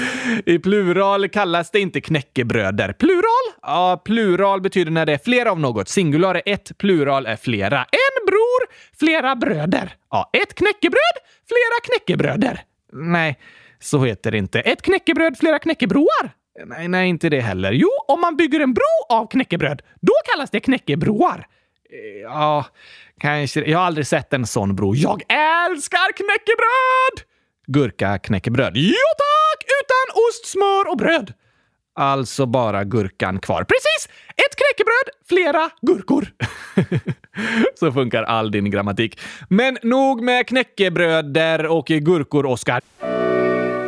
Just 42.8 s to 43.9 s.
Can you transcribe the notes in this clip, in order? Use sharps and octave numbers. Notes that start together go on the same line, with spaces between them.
B1 F#4 D5 E5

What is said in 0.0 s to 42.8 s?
I plural kallas det inte knäckebröder. Plural? Ja, plural betyder när det är flera av något. Singular är ett, plural är flera. En bror, flera bröder. Ja, ett knäckebröd, flera knäckebröder. Nej, så heter det inte. Ett knäckebröd, flera knäckebroar. Nej, nej, inte det heller. Jo, om man bygger en bro av knäckebröd, då kallas det knäckebroar. Ja, kanske. Jag har aldrig sett en sån bro. Jag älskar knäckebröd! Gurka knäckebröd. Jo, tack! Ost, smör och bröd. Alltså bara gurkan kvar. Precis! Ett knäckebröd, flera gurkor. Så funkar all din grammatik. Men nog med knäckebröder och gurkor, Oskar.